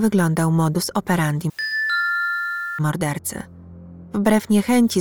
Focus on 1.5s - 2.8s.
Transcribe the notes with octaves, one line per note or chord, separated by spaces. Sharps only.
A6
F6